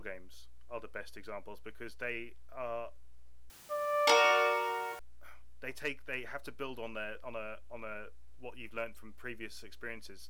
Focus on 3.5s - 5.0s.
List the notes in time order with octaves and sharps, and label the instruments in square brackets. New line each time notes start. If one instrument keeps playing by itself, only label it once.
[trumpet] D5
[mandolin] F#4 A#4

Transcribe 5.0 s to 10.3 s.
they take they have to build on their on a on a what you've learned from previous experiences.